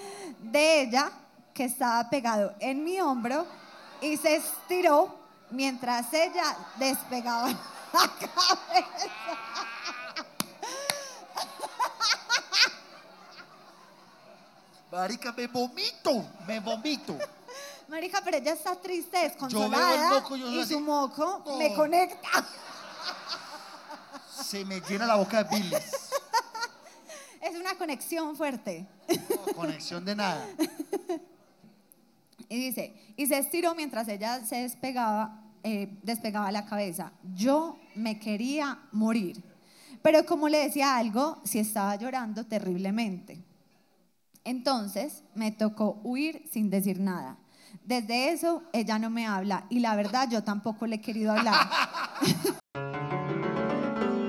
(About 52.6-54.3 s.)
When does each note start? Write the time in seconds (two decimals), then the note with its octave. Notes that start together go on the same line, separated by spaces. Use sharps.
52.75 C#3
52.93 D3
53.11 D3 F#3
53.28 E3 G3
53.42 F#3 A3
53.56 A3 C#4
53.69 B3 D4
53.83 A3 C#4
53.96 A3
54.01 G3 B3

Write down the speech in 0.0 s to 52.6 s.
de ella que estaba pegado en mi hombro y se estiró mientras ella despegaba la cabeza. Marica, me vomito, me vomito. Marica, pero ella está triste, Yo veo desconsolada el moco, yo y así. su moco Oh. me conecta. Se me llena la boca de bilis. Es una conexión fuerte. No, conexión de nada. Y dice, y se estiró mientras ella se despegaba, eh, despegaba la cabeza. Yo me quería morir. Pero como le decía algo, sí estaba llorando terriblemente. Entonces me tocó huir sin decir nada. Desde eso ella no me habla y la verdad yo tampoco le he querido hablar.